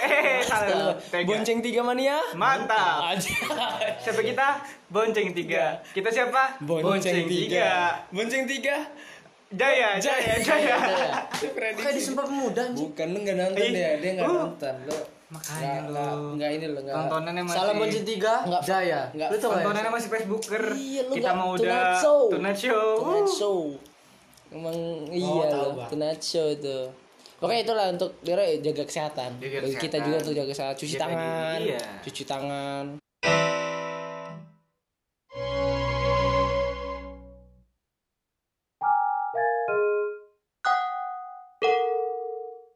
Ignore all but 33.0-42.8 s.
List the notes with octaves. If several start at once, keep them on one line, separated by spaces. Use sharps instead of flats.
E3 C4 D4 E4 G4 B4
B1 C#4 B4 C#5 C6
G5 G#5 A#5 D6 F6
A#4 E5 F5 G#5 G#6 A6
G#4 D#5 C6 F6 D#7
F#5 G5 D#6 F#6
A4 A#4 F#5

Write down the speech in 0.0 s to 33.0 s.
Eh, salah. Bonceng Tiga Mania. Mantap. Aja. Siapa kita? Bonceng tiga. Kita siapa? Bonceng Tiga. Bonceng Tiga. Jaya, Jaya, Jaya. Prediksi. Kayak di sumpah pemuda. Bukan lu nggak nonton Ih, ya, dia nggak uh. nonton lu. Makanya lu. nggak- nggak ini lu nggak. Tontonannya masih Salam bonceng tiga. Nggak. Jaya. Nggak. Lu gak? Tontonannya masih Facebooker. Iya, lu Kita mau Tonight udah Show. Tonight Show. Tonight Show. Emang iya loh. Tonight Show itu. Pokoknya itulah untuk dia jaga kesehatan. Jaga Bagi kita kesehatan. juga untuk jaga kesehatan, cuci Jaga tangan, iya. cuci tangan.